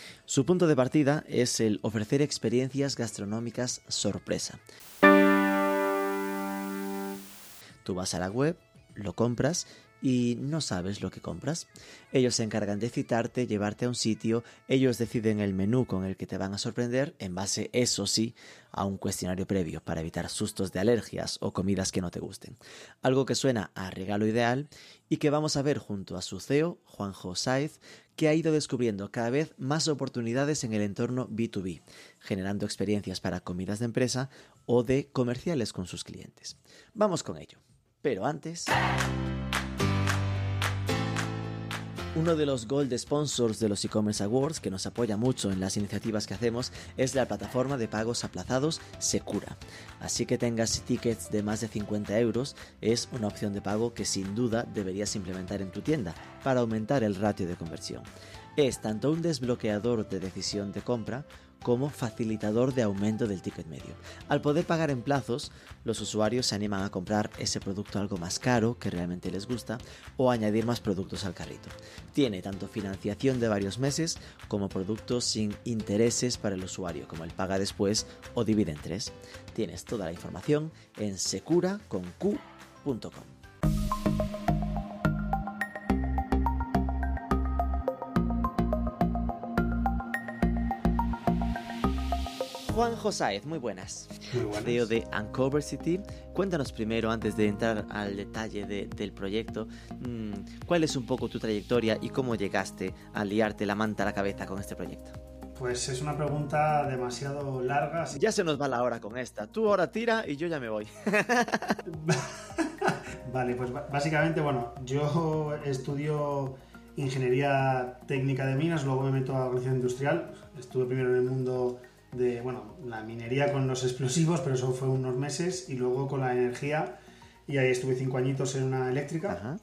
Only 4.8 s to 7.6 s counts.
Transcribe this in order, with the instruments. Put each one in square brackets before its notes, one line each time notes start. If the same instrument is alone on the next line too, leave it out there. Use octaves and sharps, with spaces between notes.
[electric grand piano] G3 D4 D6 A6 D7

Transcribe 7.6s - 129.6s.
Tú vas a la web, lo compras y no sabes lo que compras. Ellos se encargan de citarte, llevarte a un sitio, ellos deciden el menú con el que te van a sorprender, en base, eso sí, a un cuestionario previo para evitar sustos de alergias o comidas que no te gusten. Algo que suena a regalo ideal y que vamos a ver junto a su CEO, Juanjo Saiz, que ha ido descubriendo cada vez más oportunidades en el entorno B2B, generando experiencias para comidas de empresa o de comerciales con sus clientes. Vamos con ello. Pero antes... Uno de los gold sponsors de los e-commerce awards que nos apoya mucho en las iniciativas que hacemos es la plataforma de pagos aplazados Secura. Así que tengas tickets de más de 50 euros, es una opción de pago que sin duda deberías implementar en tu tienda para aumentar el ratio de conversión. Es tanto un desbloqueador de decisión de compra como facilitador de aumento del ticket medio. Al poder pagar en plazos, los usuarios se animan a comprar ese producto algo más caro que realmente les gusta o añadir más productos al carrito. Tiene tanto financiación de varios meses como productos sin intereses para el usuario, como el paga después o divide en tres. Tienes toda la información en secura.com. Juan Josáez, muy buenas. Muy buenas. CEO de Uncover City. Cuéntanos primero, antes de entrar al detalle de- del proyecto, mm, cuál es un poco tu trayectoria y cómo llegaste a liarte la manta a la cabeza con este proyecto. Pues es una pregunta demasiado larga. así- Ya se nos va la hora con esta. Tú ahora tira y yo ya me voy. Vale, pues básicamente, bueno, yo estudio ingeniería técnica de minas, luego me meto a organización industrial. Estuve primero en el mundo de, bueno, la minería con los explosivos, pero eso fue unos meses, y luego con la energía. Y ahí estuve cinco añitos en una eléctrica Ajá.